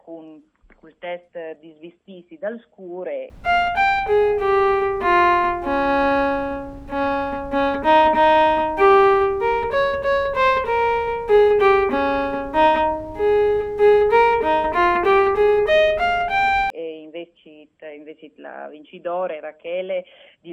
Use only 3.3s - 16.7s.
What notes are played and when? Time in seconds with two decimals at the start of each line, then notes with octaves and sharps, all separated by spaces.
3.46 F5
3.77 G5
4.08 G#4
4.40 G4
5.03 F4
5.65 C#4
6.91 C#4
7.53 C#4
7.85 D#4
8.16 D#4
8.79 G4
9.41 A#4
9.72 C#5
10.04 C#5
10.35 C5
10.67 A#4
11.29 G#4
11.61 G4
11.92 C#4
12.55 D#4
13.17 G#4
13.80 G#4
14.11 A#4
14.43 D#4
14.74 F4
15.05 G4
15.37 G#4
15.68 D#5
15.99 F5
16.31 G5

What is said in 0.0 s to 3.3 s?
con quel test di svistisi dal scure